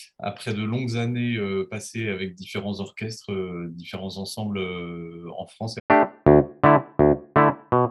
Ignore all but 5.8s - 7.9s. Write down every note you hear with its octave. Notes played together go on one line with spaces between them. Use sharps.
A3 D4 G4
D2
D3 A3 E4
D2
D3 A3 E4
B2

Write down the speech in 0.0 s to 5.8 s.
après de longues années euh, passées avec différents orchestres, euh, différents ensembles en France et